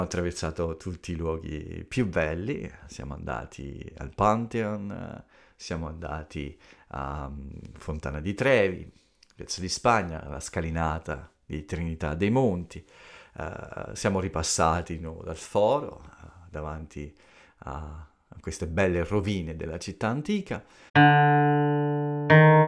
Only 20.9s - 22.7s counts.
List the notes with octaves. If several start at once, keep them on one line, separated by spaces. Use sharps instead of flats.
D3
D#3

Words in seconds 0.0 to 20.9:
attraversato tutti i luoghi più belli, siamo andati al Pantheon, siamo andati a mm, Fontana di Trevi, Piazza di Spagna, la scalinata di Trinità dei Monti, uh, siamo ripassati no, dal foro uh, davanti a, queste belle rovine della città antica